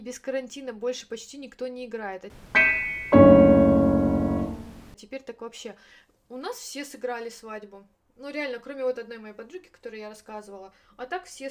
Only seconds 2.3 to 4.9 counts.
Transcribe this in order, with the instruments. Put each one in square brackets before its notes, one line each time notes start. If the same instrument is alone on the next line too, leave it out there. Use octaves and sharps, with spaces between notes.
[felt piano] G6 B6 C#7 D#7 E7
F#1 D2 C#4 C#5 C#6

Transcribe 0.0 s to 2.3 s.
без карантина больше почти никто не играет. А